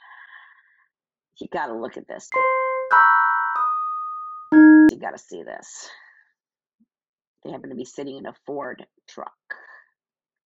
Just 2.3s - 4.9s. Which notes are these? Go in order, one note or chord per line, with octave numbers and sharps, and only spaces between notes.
C5 C6 C7
A#5 B5 C#6 E6 F#6 G6
D#6
D#4 G#6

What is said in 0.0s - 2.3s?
you got to look at this.